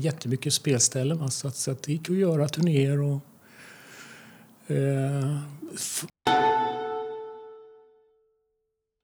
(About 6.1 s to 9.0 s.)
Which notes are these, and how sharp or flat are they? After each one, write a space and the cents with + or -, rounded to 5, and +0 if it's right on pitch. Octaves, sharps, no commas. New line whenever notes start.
A4 +0 F#5 +0